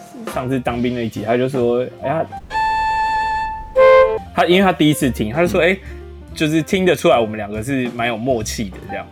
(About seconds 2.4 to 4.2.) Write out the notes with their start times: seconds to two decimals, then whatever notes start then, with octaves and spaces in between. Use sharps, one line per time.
2.51 A5
3.76 A3 C5